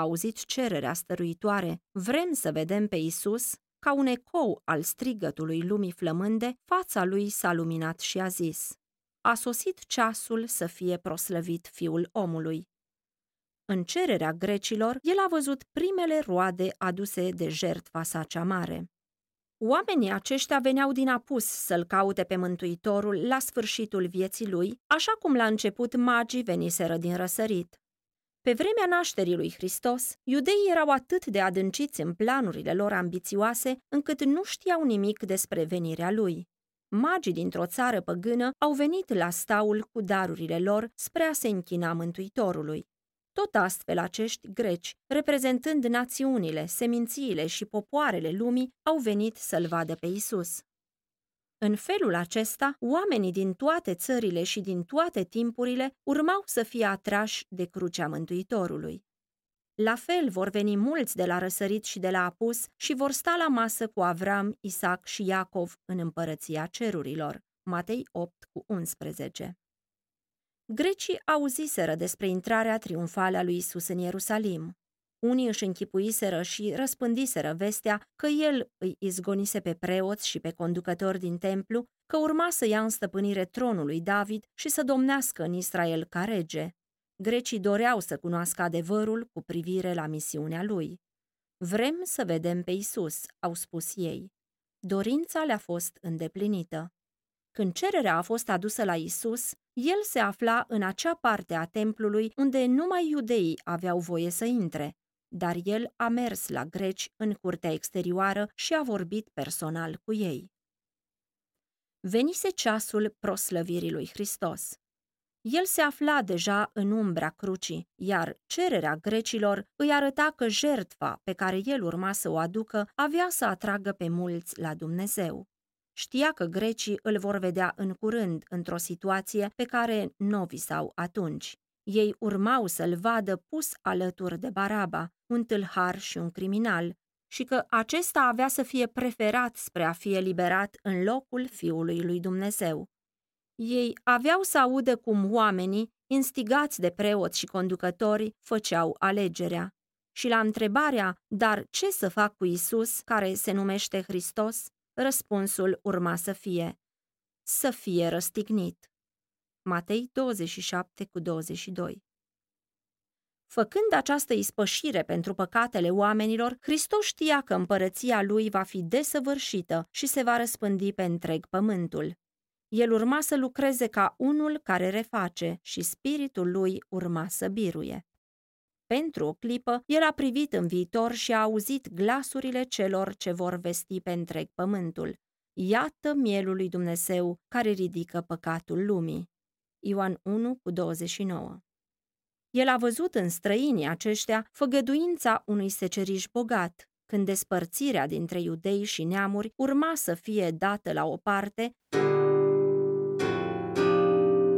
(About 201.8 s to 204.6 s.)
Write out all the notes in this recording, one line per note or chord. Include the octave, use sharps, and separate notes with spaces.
A#2 D3 G3 G#3 B3
F2 A2 C4 F#4
C3 F3 D4 D#4